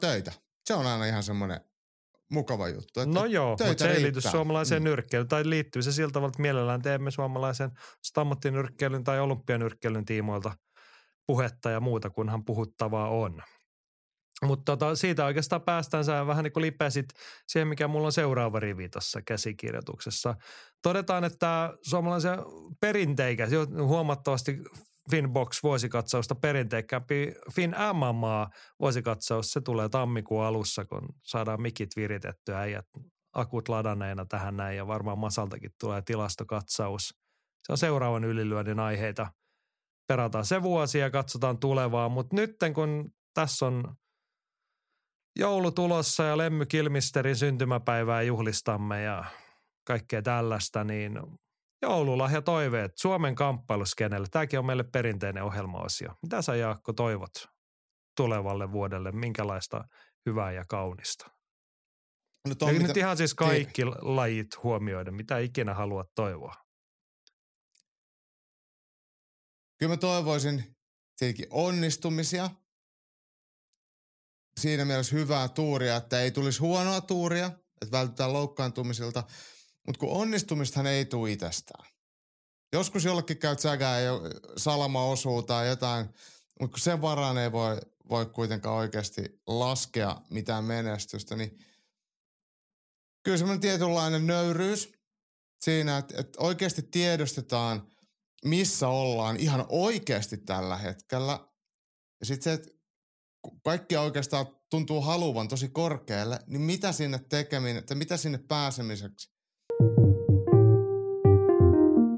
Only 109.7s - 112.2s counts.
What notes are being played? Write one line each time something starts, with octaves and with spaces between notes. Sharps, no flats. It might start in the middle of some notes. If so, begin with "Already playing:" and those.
Already playing: A#4
A2
A2
G2
G2
F4
A2 G4
G2 G4
F4
F2
D#4
A#3